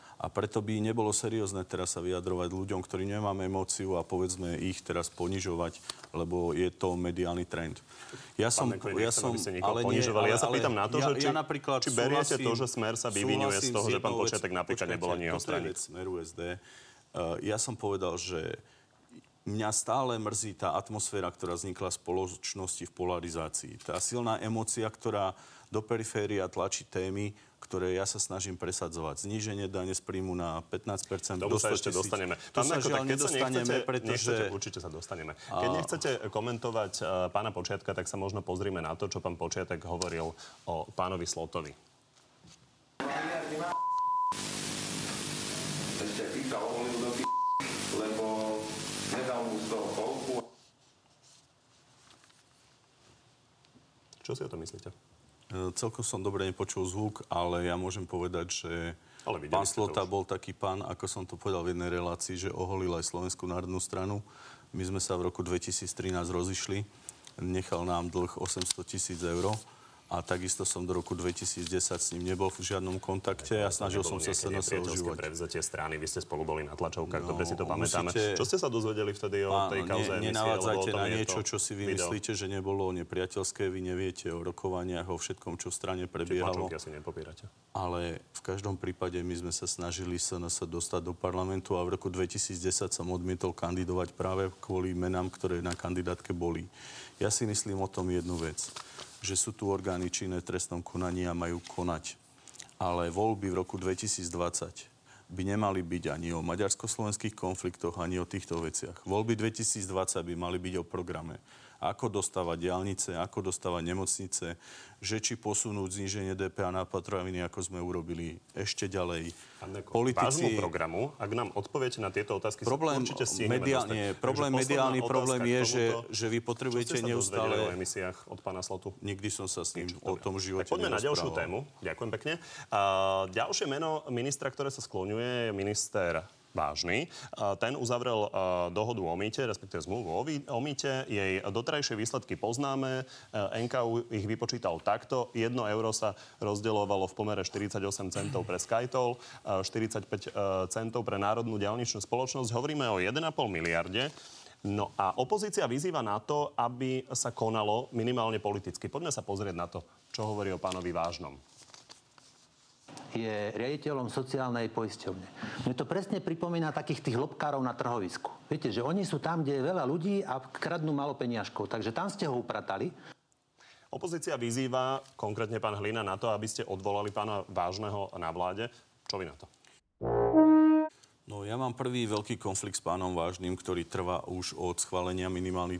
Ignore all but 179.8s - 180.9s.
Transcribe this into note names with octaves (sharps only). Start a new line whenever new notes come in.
A#1
D#4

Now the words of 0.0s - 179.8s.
A preto by nebolo seriózne teraz sa vyjadrovať ľuďom, ktorí nemáme emóciu a povedzme ich teraz ponižovať, lebo je to mediálny trend. Ja som, Neko, ja som, ale nie, ale, ja sa pýtam na to, ja, že či, ja napríklad či beriete to, že Smer sa vyvinuje z toho, že pán Počiatek napríklad nebol ani jeho strany. Smeru SD. Uh, ja som povedal, že mňa stále mrzí tá atmosféra, ktorá vznikla v spoločnosti v polarizácii. Tá silná emocia, ktorá do periféria tlačí témy, ktoré ja sa snažím presadzovať. Zníženie dane z príjmu na 15 do 100 sa ešte dostaneme. To sa žiaľ nedostaneme, pretože... Nechcete, určite sa dostaneme. Keď a... nechcete komentovať uh, pána Počiatka, tak sa možno pozrime na to, čo pán Počiatek hovoril o pánovi Slotovi. Ešte Čo si o tom myslíte? E, celkom som dobre nepočul zvuk, ale ja môžem povedať, že ale pán Slota bol taký pán, ako som to povedal v jednej relácii, že oholil aj Slovenskú národnú stranu. My sme sa v roku 2013 rozišli. Nechal nám dlh 800 tisíc eur a takisto som do roku 2010 s ním nebol v žiadnom kontakte a snažil som sa sa na užívať. prevzatie strany, vy ste spolu boli na tlačovkách, no, dobre si to pamätáme. Musíte... Čo ste sa dozvedeli vtedy o tej kauze ne, Nenavádzajte na niečo, čo si vy video. myslíte, že nebolo nepriateľské, vy neviete o rokovaniach, o všetkom, čo v strane prebiehalo. Či asi nepopírate. Ale v každom prípade my sme sa snažili sa dostať do parlamentu a v roku 2010 som odmietol kandidovať práve kvôli menám, ktoré na kandidátke boli. Ja si myslím o tom jednu vec že sú tu orgány činné v trestnom konaní a majú konať. Ale voľby v roku 2020 by nemali byť ani o maďarsko-slovenských konfliktoch, ani o týchto veciach. Voľby 2020 by mali byť o programe ako dostávať diálnice, ako dostávať nemocnice, že či posunúť zníženie DPA na potraviny, ako sme urobili ešte ďalej. Politici... programu, ak nám odpoviete na tieto otázky, problém, určite media, nie, problém, mediálny problém je, že, že vy potrebujete neustále... o emisiách od pána Slotu? Nikdy som sa s ním Nič, o tom živote tak poďme na ďalšiu tému. Ďakujem pekne. Uh, ďalšie meno ministra, ktoré sa skloňuje, je minister vážny. Ten uzavrel dohodu o mýte, respektíve zmluvu o mýte. Jej dotrajšie výsledky poznáme. NKU ich vypočítal takto. 1 euro sa rozdeľovalo v pomere 48 centov pre Skytol, 45 centov pre Národnú diálničnú spoločnosť. Hovoríme o 1,5 miliarde. No a opozícia vyzýva na to, aby sa konalo minimálne politicky. Poďme sa pozrieť na to, čo hovorí o pánovi Vážnom je riaditeľom sociálnej poisťovne. Mne to presne pripomína takých tých lobkárov na trhovisku. Viete, že oni sú tam, kde je veľa ľudí a kradnú malo peniažkov. Takže tam ste ho upratali. Opozícia vyzýva, konkrétne pán Hlina, na to, aby ste odvolali pána Vážneho na vláde. Čo vy na to?